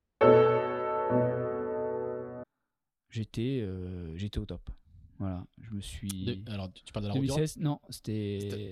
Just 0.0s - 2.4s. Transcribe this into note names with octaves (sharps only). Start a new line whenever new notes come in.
B2 A4 C#5
B2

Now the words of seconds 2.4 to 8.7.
J'étais, j'étais au top. Voilà, je me suis. alors, tu parles de la 2016 Non, c'était.